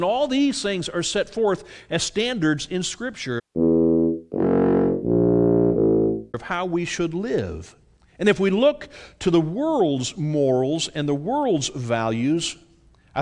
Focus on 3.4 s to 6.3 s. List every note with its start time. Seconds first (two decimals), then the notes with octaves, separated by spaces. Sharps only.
3.56 E2
4.33 F#1
5.03 A#1
5.74 A1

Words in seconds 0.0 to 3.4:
all these things are set forth as standards in Scripture